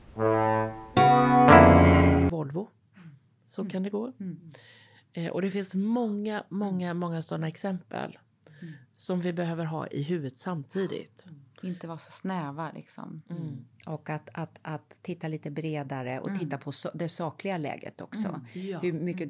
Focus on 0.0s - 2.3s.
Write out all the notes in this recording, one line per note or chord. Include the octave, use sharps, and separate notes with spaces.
A2
C#3 B3 F#4
F2 D3 A#3 E4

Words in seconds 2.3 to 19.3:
Volvo. Så kan det gå. Eh, och det finns många, många, många sådana exempel som vi behöver ha i huvudet samtidigt. Inte vara så snäva liksom. Och att, att, att titta lite bredare och titta på so det sakliga läget också. Ja. Hur mycket